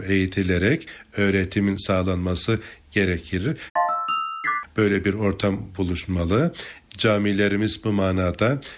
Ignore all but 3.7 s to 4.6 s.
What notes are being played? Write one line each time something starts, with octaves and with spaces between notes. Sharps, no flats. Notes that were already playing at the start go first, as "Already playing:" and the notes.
D#5 F5 A5 C6 A6
E6
D#6 E6 F7
D6 F#6 G#6 A6 B6 C7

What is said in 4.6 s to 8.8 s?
Böyle bir ortam buluşmalı. Camilerimiz bu manada